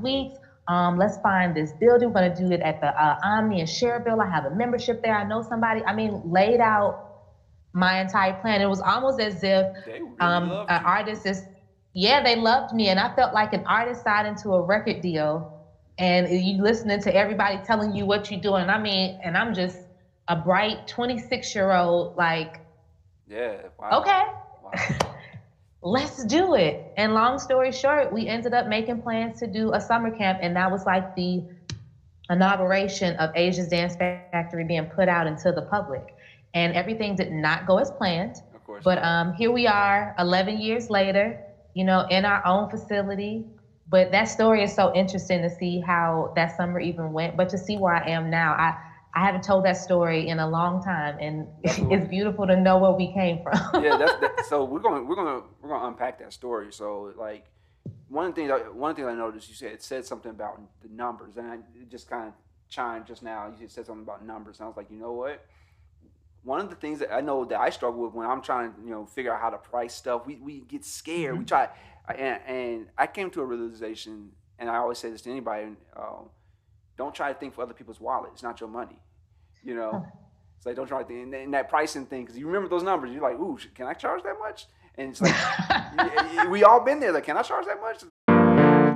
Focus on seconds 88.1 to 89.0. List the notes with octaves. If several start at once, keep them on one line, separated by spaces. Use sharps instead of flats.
G2 F3 A#3
D3 F3 A#3